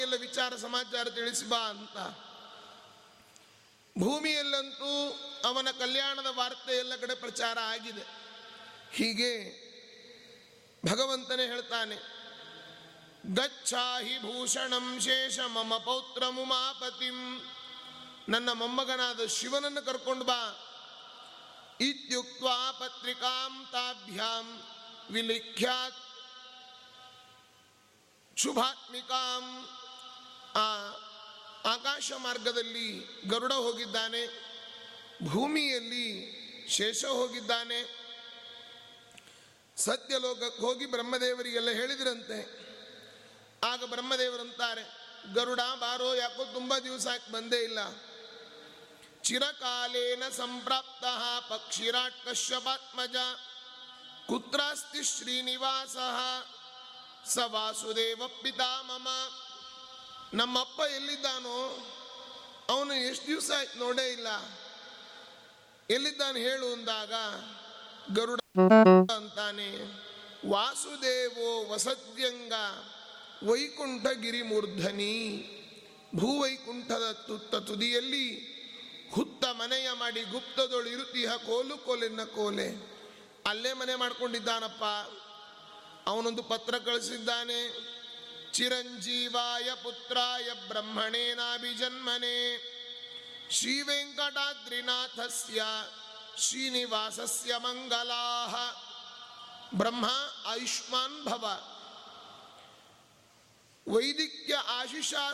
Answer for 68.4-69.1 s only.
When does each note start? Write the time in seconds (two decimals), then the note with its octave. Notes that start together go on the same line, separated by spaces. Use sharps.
68.57 F#3
68.70 A3
68.85 F#3